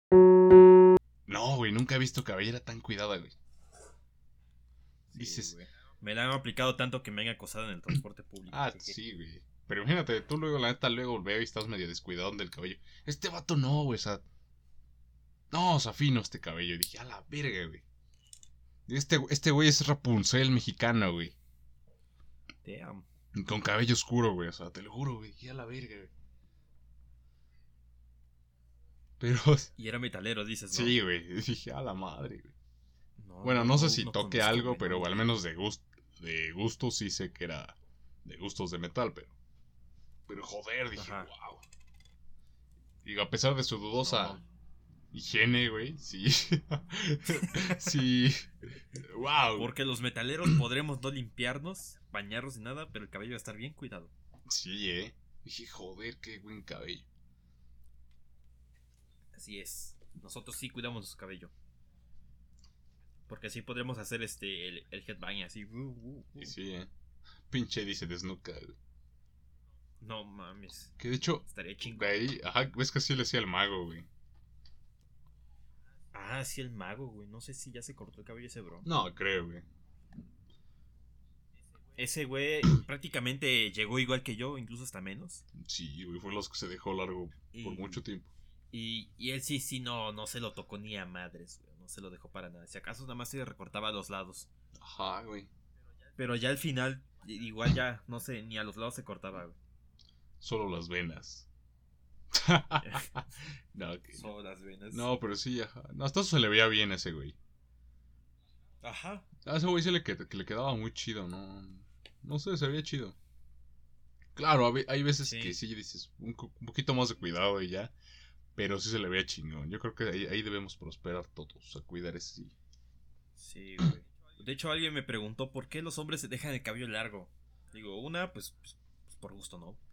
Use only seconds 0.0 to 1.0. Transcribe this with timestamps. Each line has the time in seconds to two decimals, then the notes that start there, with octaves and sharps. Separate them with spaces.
0.12 F#3
0.50 F#3